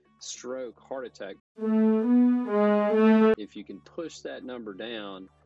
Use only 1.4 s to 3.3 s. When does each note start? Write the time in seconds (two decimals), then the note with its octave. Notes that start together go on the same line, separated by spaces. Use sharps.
1.62 A3
2.06 B3
2.51 G#3
2.95 A3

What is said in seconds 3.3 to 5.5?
If you can push that number down,